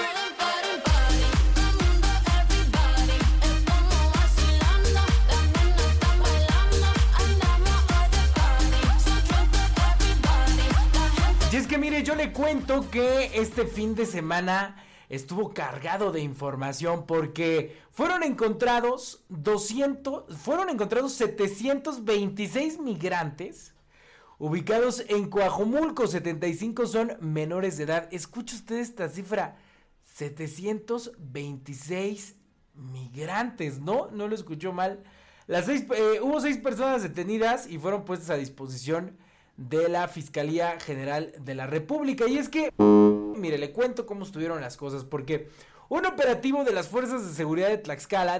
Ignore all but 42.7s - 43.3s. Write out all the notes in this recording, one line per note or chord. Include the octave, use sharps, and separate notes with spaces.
G#2